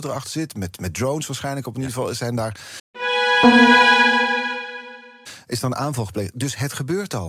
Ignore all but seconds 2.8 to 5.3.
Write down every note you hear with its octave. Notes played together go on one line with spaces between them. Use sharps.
B4 G#5
A#3 B3